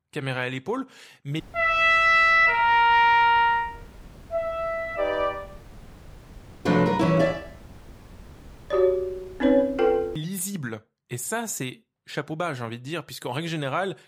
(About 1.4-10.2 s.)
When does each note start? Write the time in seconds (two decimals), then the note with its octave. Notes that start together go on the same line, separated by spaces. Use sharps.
1.56 E5
2.49 A#4
4.32 E5
4.97 D#4 G4 B4 D5
6.65 C3 F3 F#3 A3 D4 B4
6.86 A#4 B4
6.99 E3 C#4 E4
7.19 D5 E5 G#5
8.70 F#4 G4 C#5 D5
9.40 C4 C#4 D#4 B4 C#5
9.79 F4 A4 B4 G5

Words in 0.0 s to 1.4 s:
caméra à l'épaule, mais